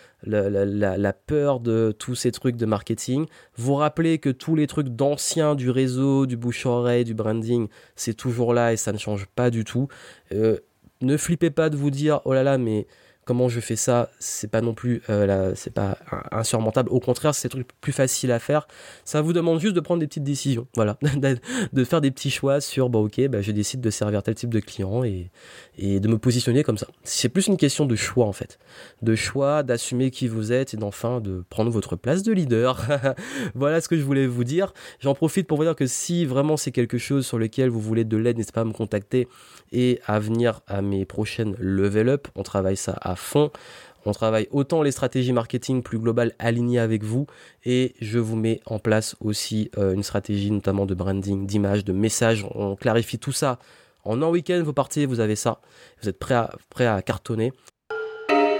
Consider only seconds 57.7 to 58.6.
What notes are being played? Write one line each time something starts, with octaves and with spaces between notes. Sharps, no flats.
A4
D4 G4 G#4 D#5 F5 A#5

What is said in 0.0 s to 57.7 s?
la, peur de tous ces trucs de marketing. Vous rappelez que tous les trucs d'anciens du réseau, du bouche-oreille, du branding, c'est toujours là et ça ne change pas du tout. Euh, ne flippez pas de vous dire oh là là mais comment je fais ça, c'est pas non plus, euh, c'est pas insurmontable. Au contraire, c'est truc plus facile à faire. Ça vous demande juste de prendre des petites décisions, voilà, de faire des petits choix sur, bah ok, bah, je décide de servir tel type de client et, et de me positionner comme ça. C'est plus une question de choix en fait, de choix, d'assumer qui vous êtes et d'enfin de prendre votre place de leader. voilà ce que je voulais vous dire. J'en profite pour vous dire que si vraiment c'est quelque chose sur lequel vous voulez de l'aide, n'hésitez pas à me contacter et à venir à mes prochaines level up. On travaille ça à fond. On travaille autant les stratégies marketing plus globales alignées avec vous et je vous mets en place aussi euh, une stratégie notamment de branding, d'image, de message. On clarifie tout ça en un week-end, vous partez, vous avez ça. Vous êtes prêt à, cartonner.